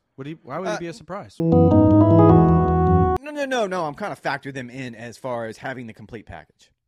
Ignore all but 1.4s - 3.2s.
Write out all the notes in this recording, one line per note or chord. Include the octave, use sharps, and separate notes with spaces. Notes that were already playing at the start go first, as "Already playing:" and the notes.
Already playing: E3
F#2 B3
G#2 D#4
G#2
E4
E3
G#4
E2 F#4
E2
E2
F#2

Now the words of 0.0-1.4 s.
Would he? Why would it uh, be a surprise?